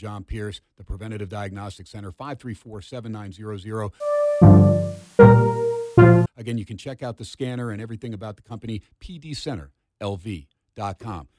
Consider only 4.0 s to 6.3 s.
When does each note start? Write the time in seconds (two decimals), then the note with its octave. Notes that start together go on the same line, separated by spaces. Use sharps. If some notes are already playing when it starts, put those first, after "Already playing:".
Already playing: D5
4.41 G2 D3 F3
5.19 A#2 G3 A#4
5.97 A#2 F3 F4